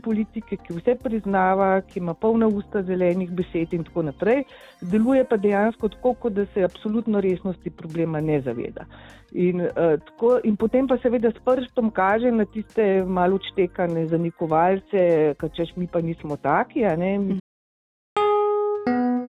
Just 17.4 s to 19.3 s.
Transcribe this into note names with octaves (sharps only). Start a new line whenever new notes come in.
G#4
B3